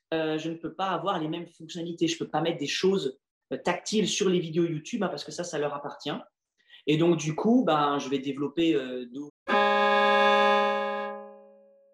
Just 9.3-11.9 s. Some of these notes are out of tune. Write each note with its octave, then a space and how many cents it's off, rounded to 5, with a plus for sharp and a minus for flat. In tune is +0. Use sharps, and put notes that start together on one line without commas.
G#3 -15 C#5 +0